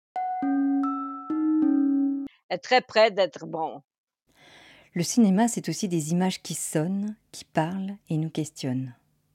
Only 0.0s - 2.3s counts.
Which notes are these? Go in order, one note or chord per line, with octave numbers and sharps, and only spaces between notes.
F#5
C#4
E6
D#4
C#4